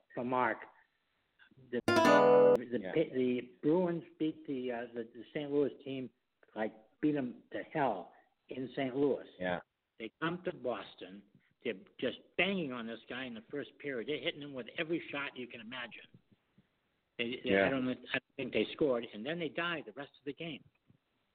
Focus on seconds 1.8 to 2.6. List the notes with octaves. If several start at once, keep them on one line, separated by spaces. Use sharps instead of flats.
F4
E4
E2 D3 G#3 B3 D4